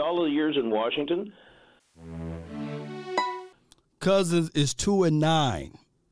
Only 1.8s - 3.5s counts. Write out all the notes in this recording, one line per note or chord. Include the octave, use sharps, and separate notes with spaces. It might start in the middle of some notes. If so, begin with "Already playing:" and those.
E2
D3 A3
F#4
B5